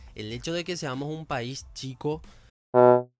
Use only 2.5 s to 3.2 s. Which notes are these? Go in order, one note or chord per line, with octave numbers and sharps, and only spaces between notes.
B2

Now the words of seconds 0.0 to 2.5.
el hecho de que seamos un país chico